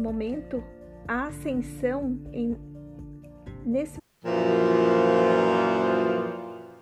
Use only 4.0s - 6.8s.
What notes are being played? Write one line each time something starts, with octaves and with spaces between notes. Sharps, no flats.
F#2 A#2 E3 F3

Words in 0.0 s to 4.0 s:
momento, a ascensão em nesse